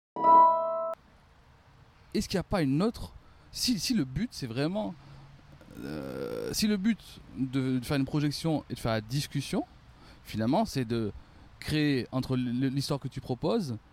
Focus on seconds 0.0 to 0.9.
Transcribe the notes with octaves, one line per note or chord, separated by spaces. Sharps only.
B5
E5
C6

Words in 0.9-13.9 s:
est-ce qu'il n'y a pas une autre? Si, si le but c'est vraiment, euh, si le but de, de faire une projection et de faire la discussion, finalement c'est de créer entre l'histoire que tu proposes,